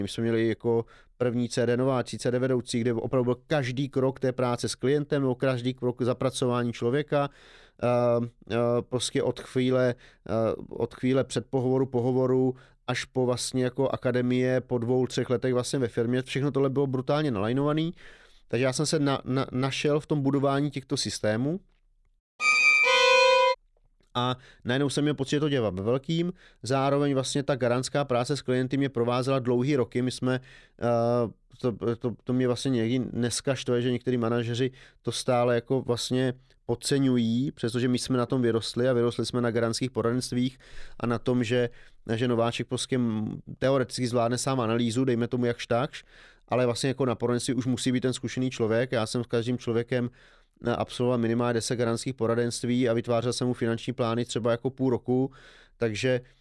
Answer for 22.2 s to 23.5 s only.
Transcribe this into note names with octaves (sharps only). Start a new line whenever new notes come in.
D#6 D7
B4 C5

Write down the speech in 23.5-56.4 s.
a najednou jsem měl pocit, že to dělá ve velkým. Zároveň vlastně ta garantská práce s klienty mě provázela dlouhý roky. My jsme, uh, to, to, to mě vlastně někdy dneska štve, že některý manažeři to stále jako vlastně podceňují, přestože my jsme na tom vyrostli a vyrostli jsme na garantských poradenstvích a na tom, že, že nováček prostě teoreticky zvládne sám analýzu, dejme tomu jakž takž, ale vlastně jako na poradenství už musí být ten zkušený člověk. Já jsem s každým člověkem absolvoval minimálně 10 garantských poradenství a vytvářel jsem mu finanční plány třeba jako půl roku, takže